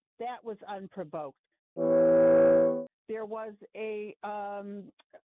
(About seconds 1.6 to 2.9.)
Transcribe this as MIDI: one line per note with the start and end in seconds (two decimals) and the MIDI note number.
1.79 2.80 52
1.79 2.80 59
1.79 2.80 67
1.79 2.80 73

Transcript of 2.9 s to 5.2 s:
There was a um